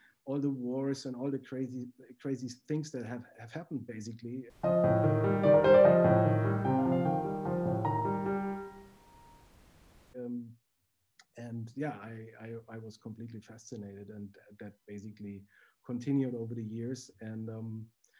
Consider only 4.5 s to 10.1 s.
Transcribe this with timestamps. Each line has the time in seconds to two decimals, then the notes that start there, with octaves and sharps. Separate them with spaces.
4.63 F3 D#5
4.84 A2
5.04 D#3
5.24 G3
5.43 D#3 D5
5.54 A#4
5.64 G3 C5
5.74 D5
5.84 F3 D#5
6.04 A2
6.24 D#3
6.44 G3
6.65 C3 G5
6.78 F5
6.85 F3
6.92 F5
7.05 D#3 G5
7.24 G3
7.45 F3
7.65 A2
7.85 D#3 A#5
8.05 G3
8.26 G3